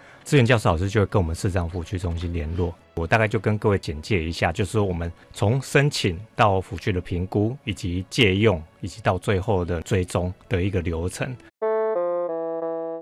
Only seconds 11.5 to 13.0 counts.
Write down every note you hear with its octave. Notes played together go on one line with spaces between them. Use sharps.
A3
F3
E3
E3